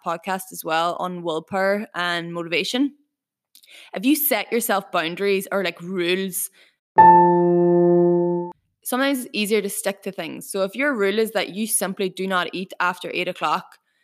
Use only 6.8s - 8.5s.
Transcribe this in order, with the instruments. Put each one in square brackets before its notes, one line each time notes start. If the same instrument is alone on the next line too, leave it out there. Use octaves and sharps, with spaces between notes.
[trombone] F3 [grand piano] A5